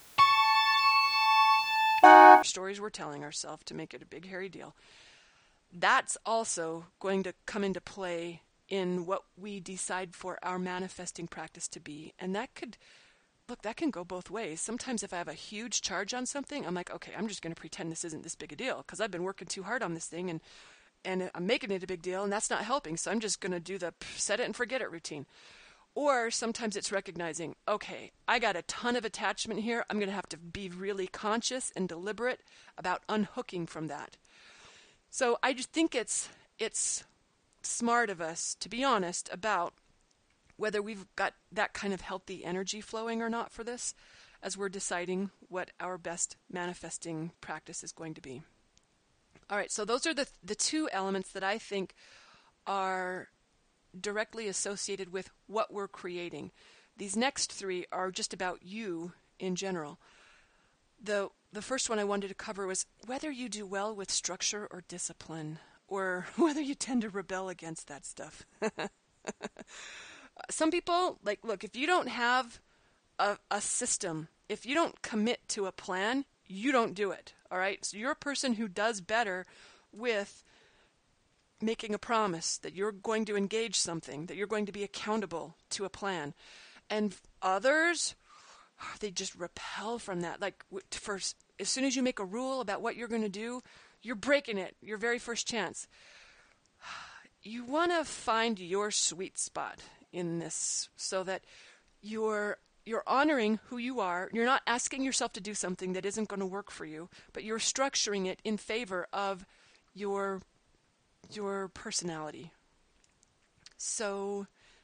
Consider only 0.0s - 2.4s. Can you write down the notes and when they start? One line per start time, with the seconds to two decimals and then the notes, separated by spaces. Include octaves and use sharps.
0.19 A5 C#6
2.04 D#4 F#4 F#5 G#5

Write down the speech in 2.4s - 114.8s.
stories we're telling ourselves to make it a big hairy deal, that's also going to come into play in what we decide for our manifesting practice to be, and that could look, that can go both ways. Sometimes if I have a huge charge on something, I'm like, okay, I'm just going to pretend this isn't this big a deal because I've been working too hard on this thing and and I'm making it a big deal and that's not helping. So I'm just going to do the set it and forget it routine. Or sometimes it's recognizing, okay, I got a ton of attachment here. I'm going to have to be really conscious and deliberate about unhooking from that. So I just think it's it's smart of us to be honest about whether we've got that kind of healthy energy flowing or not for this as we're deciding what our best manifesting practice is going to be. All right, so those are the the two elements that I think are directly associated with what we're creating. These next three are just about you in general. The the first one I wanted to cover was whether you do well with structure or discipline or whether you tend to rebel against that stuff. some people like look if you don't have a, a system if you don't commit to a plan you don't do it all right? So you're a person who does better with making a promise that you're going to engage something that you're going to be accountable to a plan. And others they just repel from that. Like first as soon as you make a rule about what you're going to do you're breaking it your very first chance. You want to find your sweet spot in this so that you're you're honoring who you are. You're not asking yourself to do something that isn't going to work for you, but you're structuring it in favor of your your personality. So